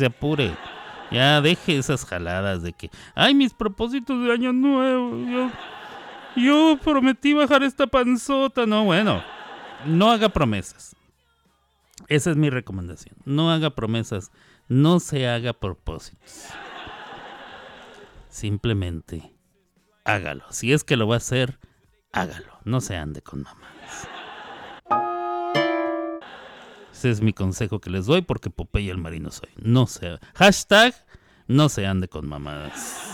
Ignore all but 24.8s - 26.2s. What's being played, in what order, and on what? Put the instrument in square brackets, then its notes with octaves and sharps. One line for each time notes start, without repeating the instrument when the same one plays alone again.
[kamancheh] F4 [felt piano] G#5 D#6
[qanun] E4 D5 C6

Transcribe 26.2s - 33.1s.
Ese es mi consejo que les doy porque Popeye el marino soy. No se hashtag no se ande con mamadas.